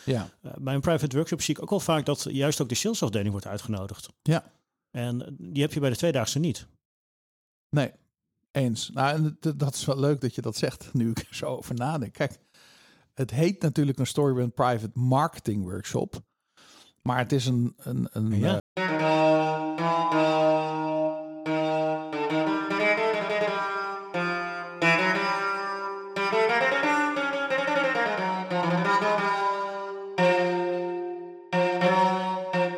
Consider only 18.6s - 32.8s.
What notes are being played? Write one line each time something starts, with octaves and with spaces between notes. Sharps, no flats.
F#3
D#3
D#3
E3
D#3
D#3
D3
D#3
G3
G3
G#3
A3
G#3
G3
G#3
G#3
G3
F3
E3
F#3
G3
G3
A3
A#3
C4
C#4
D4
C#4
C#4
C4
C#4
D4
C#4
C4
A#3
G#3
F#3
F3
E3
F3
F#3
G3
G#3
G3
F3
F3
F3
F#3
F3